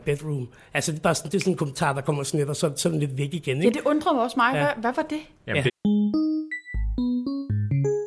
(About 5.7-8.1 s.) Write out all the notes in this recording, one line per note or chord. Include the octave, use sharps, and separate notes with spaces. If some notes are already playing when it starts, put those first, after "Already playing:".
G#3
D#4
B6
G#1
B3
C#4
G#2
C#3
G#4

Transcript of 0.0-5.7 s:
bedroom? Altså, det er, bare sådan, det er sådan en kommentar, der kommer sådan lidt, og så så den lidt væk igen, Ja, ikke? det undrer mig også mig. Ja. Hvad, hvad var det? Jamen Ja.